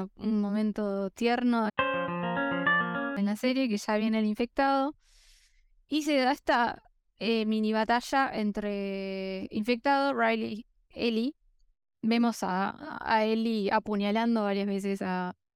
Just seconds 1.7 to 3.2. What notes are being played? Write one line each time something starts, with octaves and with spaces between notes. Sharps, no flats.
C#4 C5
F3
F3
A#3
C#4
F3
F3 D5
A#3
C#4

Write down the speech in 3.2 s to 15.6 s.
en la serie que ya viene el infectado. Y se da esta eh, mini batalla entre infectado, Riley, Ellie. Vemos a, a Ellie apuñalando varias veces a,